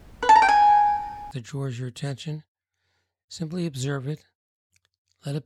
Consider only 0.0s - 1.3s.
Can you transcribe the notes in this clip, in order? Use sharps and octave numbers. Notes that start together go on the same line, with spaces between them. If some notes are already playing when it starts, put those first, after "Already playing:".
B4
A5
A#5
G5
G#5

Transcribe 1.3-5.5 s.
that draws your attention, simply observe it, let it